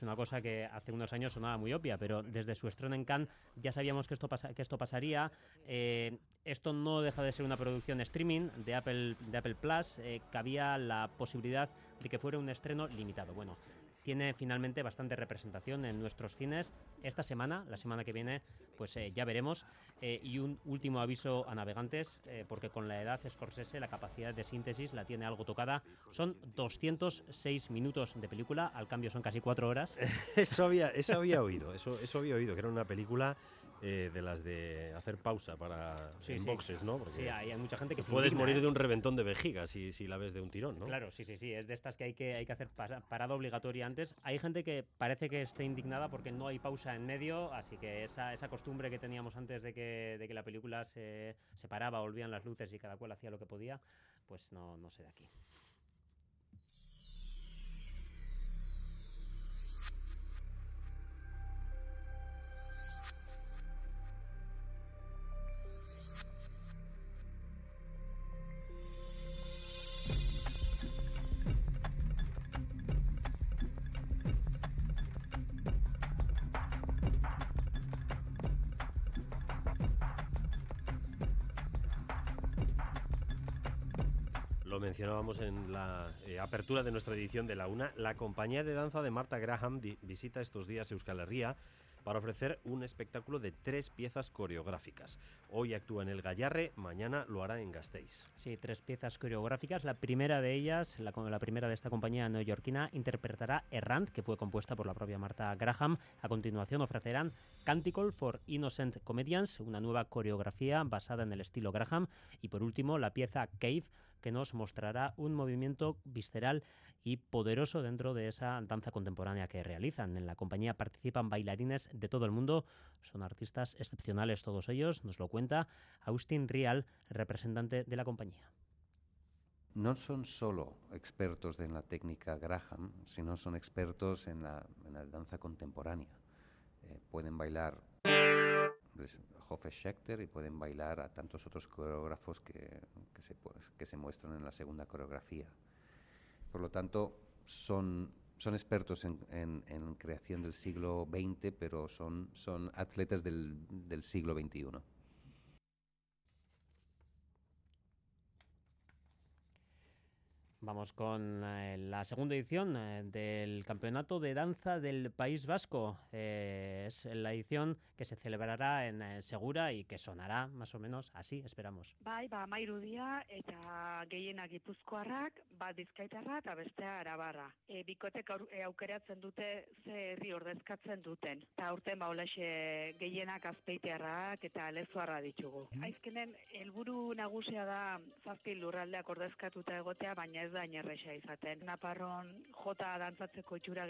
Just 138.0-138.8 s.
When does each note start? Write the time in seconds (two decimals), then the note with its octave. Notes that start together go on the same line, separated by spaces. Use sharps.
138.05 D3 G3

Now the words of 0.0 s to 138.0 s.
es una cosa que hace unos años sonaba muy obvia, pero desde su estreno en Cannes ya sabíamos que esto, pasa- que esto pasaría. Eh, esto no deja de ser una producción streaming de Apple, de Apple Plus, eh, que había la posibilidad de que fuera un estreno limitado. Bueno, tiene finalmente bastante representación en nuestros cines esta semana, la semana que viene, pues eh, ya veremos. Eh, y un último aviso a navegantes, eh, porque con la edad Scorsese la capacidad de síntesis la tiene algo tocada. Son 206 minutos de película, al cambio son casi cuatro horas. Eso había, eso había oído, eso, eso había oído, que era una película eh, de las de hacer pausa para Sí, en sí. boxes, ¿no? Porque Sí, hay, hay mucha gente que se puedes morir ¿eh? de un reventón de vejiga si, si la ves de un tirón, ¿no? Claro, sí, sí, sí, es de estas que hay que, hay que hacer parada obligatoria antes. Hay gente que parece que esté indignada porque no hay pausa en medio, así que esa, esa costumbre que teníamos antes de que, de que la película se, se paraba, volvían las luces y cada cual hacía lo que podía, pues no, no sé de aquí. Mencionábamos en la eh, apertura de nuestra edición de la UNA. La compañía de danza de Marta Graham visita estos días Euskal Herria para ofrecer un espectáculo de tres piezas coreográficas. Hoy actúa en el Gallarre, mañana lo hará en Gasteiz. Sí, tres piezas coreográficas. La primera de ellas, la, la primera de esta compañía neoyorquina, interpretará Errant, que fue compuesta por la propia Marta Graham. A continuación ofrecerán Canticle for Innocent Comedians, una nueva coreografía basada en el estilo Graham. Y por último, la pieza Cave, que nos mostrará un movimiento visceral y poderoso dentro de esa danza contemporánea que realizan. En la compañía participan bailarines de todo el mundo, son artistas excepcionales todos ellos, nos lo cuenta Austin Rial, representante de la compañía. no son solo expertos en la técnica Graham, sino son expertos en la, danza contemporánea. Eh, pueden bailar